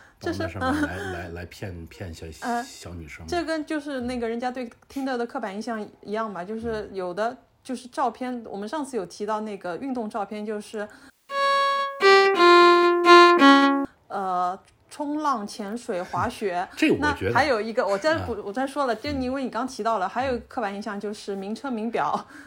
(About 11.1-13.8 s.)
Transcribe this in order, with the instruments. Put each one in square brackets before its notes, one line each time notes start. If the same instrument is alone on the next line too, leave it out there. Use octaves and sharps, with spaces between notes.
[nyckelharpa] C#5
G4
F4
F4
C#4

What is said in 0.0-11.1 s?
放在上面来、 来来骗骗小、小女生。这跟就是那个人家对听的的刻板印象一样嘛，就是有的就是照片，我们上次有提到那个运动照片，就是